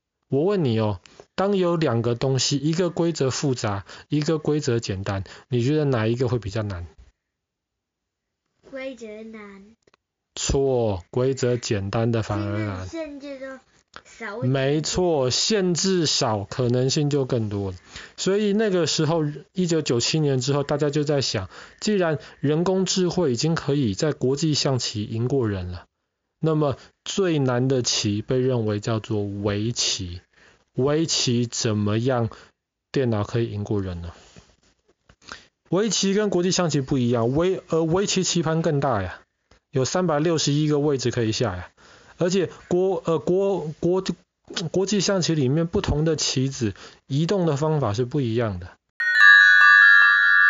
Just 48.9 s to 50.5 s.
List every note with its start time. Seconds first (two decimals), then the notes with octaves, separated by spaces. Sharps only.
49.00 F#6 A#6
49.15 A6
49.20 D6 G#6
49.41 F#6
49.61 D6
49.82 F6
50.02 D6
50.23 F6